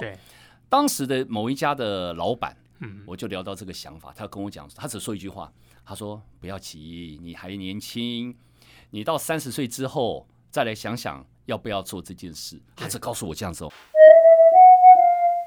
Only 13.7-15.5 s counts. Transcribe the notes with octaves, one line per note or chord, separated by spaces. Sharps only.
D#5
E5
E5
E5
F#5
F#5
F5